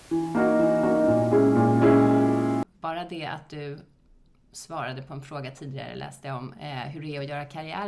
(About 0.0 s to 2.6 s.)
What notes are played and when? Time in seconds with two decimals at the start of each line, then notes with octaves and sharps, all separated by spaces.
0.11 E3
0.35 A#3 D#4 F#4
0.59 E3
0.83 A#3 D#4 F#4
1.07 A#2
1.32 G#3 C#4 E4 G#4
1.56 A#2
1.80 G#3 C#4 E4 G#4